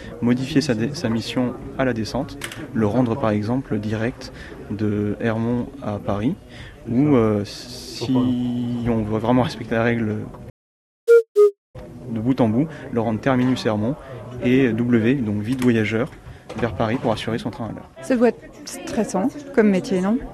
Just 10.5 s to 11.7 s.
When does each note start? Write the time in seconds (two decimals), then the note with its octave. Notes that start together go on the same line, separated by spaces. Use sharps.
11.08 A#4
11.36 G#4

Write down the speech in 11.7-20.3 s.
de bout en bout, le rendre terminus Hermont et W, donc vide voyageur, vers Paris pour assurer son train à l'heure. Ça doit être stressant comme métier, non?